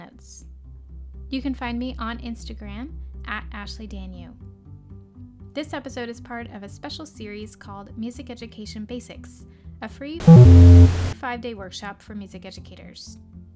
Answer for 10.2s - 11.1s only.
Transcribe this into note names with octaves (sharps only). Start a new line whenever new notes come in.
E3
B2
F2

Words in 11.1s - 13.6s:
five day workshop for music educators.